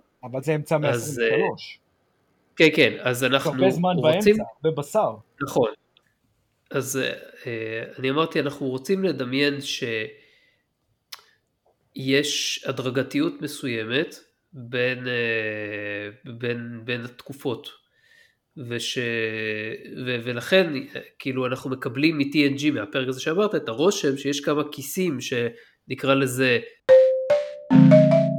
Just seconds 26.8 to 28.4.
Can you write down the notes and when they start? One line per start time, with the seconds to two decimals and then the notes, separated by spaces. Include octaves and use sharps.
26.89 C5
27.30 D5
27.71 D3 F3 G#3 C4
27.91 D#5
28.11 E5